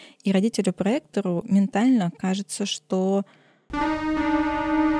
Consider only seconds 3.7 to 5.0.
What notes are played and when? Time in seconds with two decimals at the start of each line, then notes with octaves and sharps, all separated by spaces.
3.73 D4
3.81 D#4
4.17 D4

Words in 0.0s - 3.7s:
и родителю-проектору ментально кажется, что